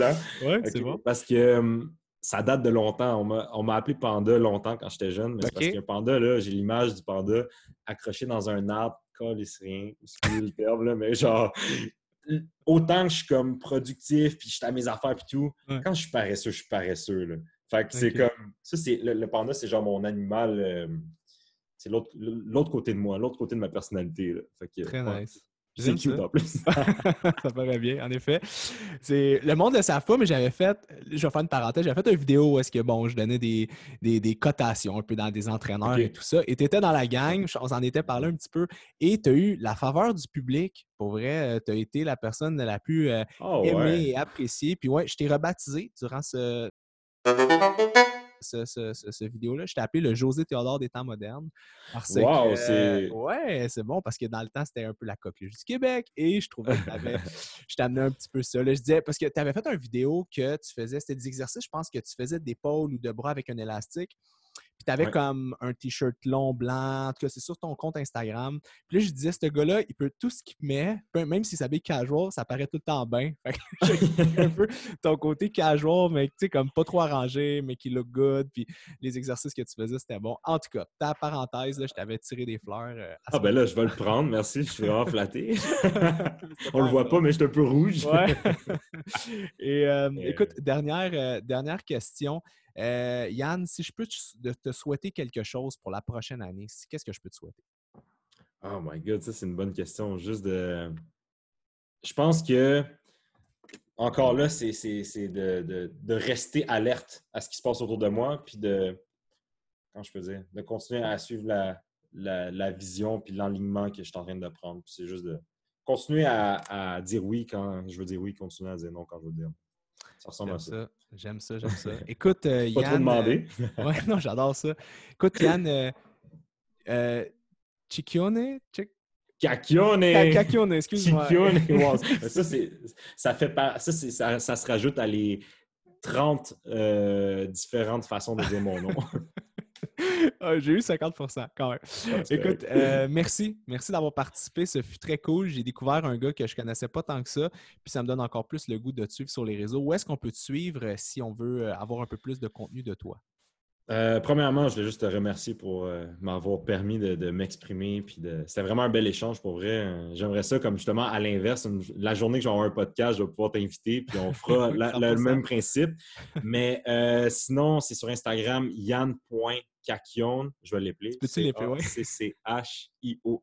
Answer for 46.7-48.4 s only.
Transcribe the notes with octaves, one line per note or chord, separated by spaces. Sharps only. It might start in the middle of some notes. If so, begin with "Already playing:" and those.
B2
C3
E3
G3
A3
B3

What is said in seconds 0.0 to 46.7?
hein? Ouais, c'est bon. Parce que hum, ça date de longtemps. On m'a appelé panda longtemps quand j'étais jeune, mais c'est parce qu'un panda, là, j'ai l'image du panda accroché dans un arbre, c'est rien, le terme, là, mais genre, autant que je suis comme productif, puis je suis à mes affaires, puis tout, quand je suis paresseux, je suis paresseux, là. Fait que c'est comme, ça, c'est, le, panda, c'est genre mon animal, euh, c'est l'autre côté de moi, l'autre côté de ma personnalité, là. Fait que, Très nice. C'est cute en plus. ça paraît bien, en effet. C'est le monde ne savent pas, mais j'avais fait, je vais faire une parenthèse, j'avais fait une vidéo où est-ce que bon, je donnais des, des, cotations un peu dans des entraîneurs et tout ça. Et tu étais dans la gang, on s'en était parlé un petit peu, et tu as eu la faveur du public pour vrai, euh, tu as été la personne la plus euh, ah aimée et appréciée. Puis ouais, je t'ai rebaptisé durant ce,